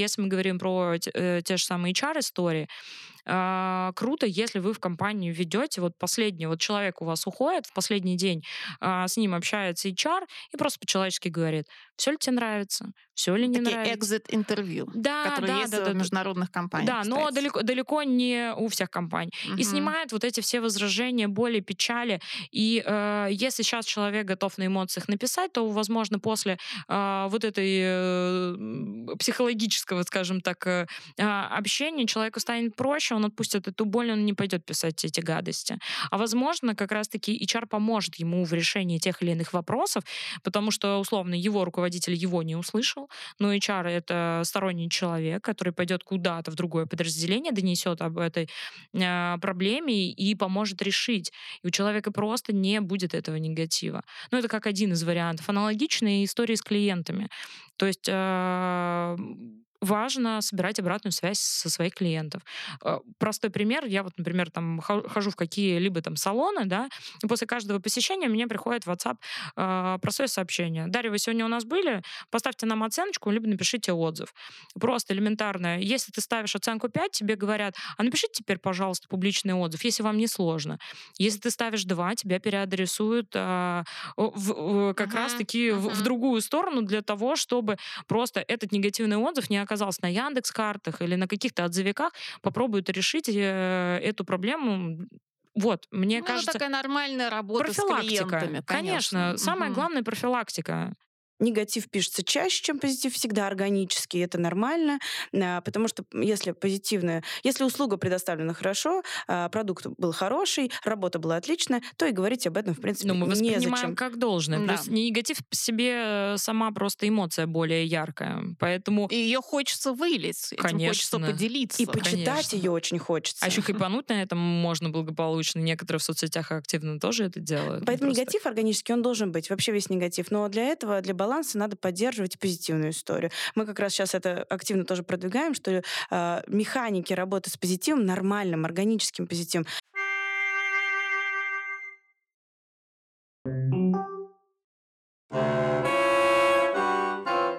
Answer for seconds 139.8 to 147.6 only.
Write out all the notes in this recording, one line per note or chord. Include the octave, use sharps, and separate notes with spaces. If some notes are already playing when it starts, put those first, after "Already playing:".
G4 C7
C3
F#3
G4
D2 C3
F3 C#4 E4
G2 G3 F#4 F#5
E3 C4 C#4 F4